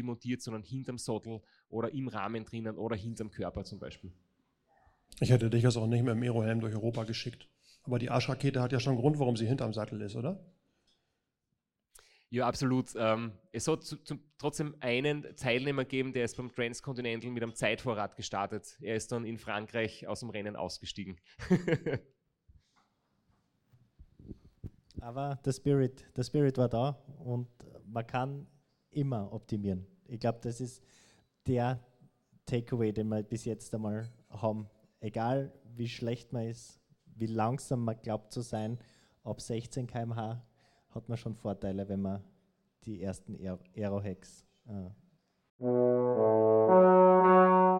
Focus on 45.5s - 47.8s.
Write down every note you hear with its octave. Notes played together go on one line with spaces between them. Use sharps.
B2
A2
F#3
F#3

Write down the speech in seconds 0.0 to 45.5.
montiert, sondern hinterm Sattel oder im Rahmen drinnen oder hinterm Körper zum Beispiel. Ich hätte dich jetzt auch nicht mit dem Aerohelm durch Europa geschickt. Aber die Arschrakete hat ja schon einen Grund, warum sie hinterm Sattel ist, oder? Ja, absolut. Ähm, es hat zu, zu, trotzdem einen Teilnehmer gegeben, der ist beim Transcontinental mit einem Zeitvorrat gestartet. Er ist dann in Frankreich aus dem Rennen ausgestiegen. Aber der Spirit, der Spirit war da und man kann immer optimieren. Ich glaube, das ist der Takeaway, den wir bis jetzt einmal haben. Egal wie schlecht man ist, wie langsam man glaubt zu sein, ab 16 km/h hat man schon Vorteile, wenn man die ersten Aero-Hacks äh,